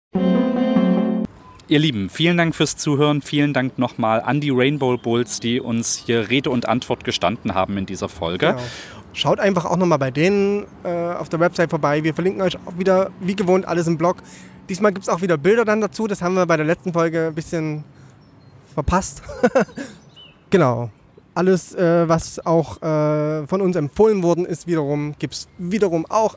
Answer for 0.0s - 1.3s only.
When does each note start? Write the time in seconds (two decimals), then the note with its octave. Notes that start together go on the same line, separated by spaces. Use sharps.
0.15 F#3 A3 C4
0.35 B3
0.56 A3 B3 C4
0.76 F#3
0.97 F#3